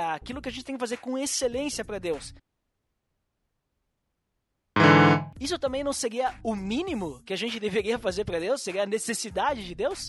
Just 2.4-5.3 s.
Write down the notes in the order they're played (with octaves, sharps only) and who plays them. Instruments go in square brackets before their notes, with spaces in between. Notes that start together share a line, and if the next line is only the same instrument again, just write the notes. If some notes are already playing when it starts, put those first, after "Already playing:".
[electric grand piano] G#2
E3
D3